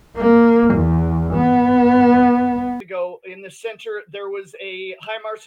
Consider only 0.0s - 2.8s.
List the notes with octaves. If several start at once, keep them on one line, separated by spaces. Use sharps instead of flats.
A#3
E2
B3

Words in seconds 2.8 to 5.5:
ago, in the center there was a HIMARS